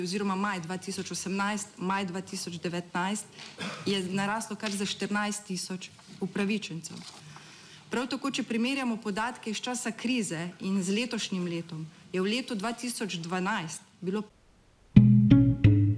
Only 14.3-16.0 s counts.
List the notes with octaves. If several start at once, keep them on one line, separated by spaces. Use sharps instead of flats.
B2 G#3
A1 B2 C#4
G#2 D4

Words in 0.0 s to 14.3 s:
oziroma maj 2018, maj 2019, je naraslo kar za 14 tisoč upravičencev. Prav tako, če primerjamo podatke iz časa krize in z letošnjim letom, je v letu 2012 bilo